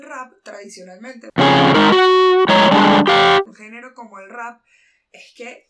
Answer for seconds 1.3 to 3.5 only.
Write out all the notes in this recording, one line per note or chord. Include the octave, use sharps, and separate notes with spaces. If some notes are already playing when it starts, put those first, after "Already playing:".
F2 C#3 G#4
G#3 D#4 A#4
F#4
A2 G#3 C#5 A#5
D3 G3 G#3 D4
G4 F5